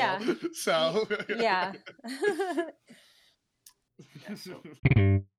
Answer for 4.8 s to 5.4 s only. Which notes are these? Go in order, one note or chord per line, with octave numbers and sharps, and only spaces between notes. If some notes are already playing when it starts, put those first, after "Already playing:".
B2
C3
G2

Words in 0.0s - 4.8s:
Yeah. So Yeah. Yeah, so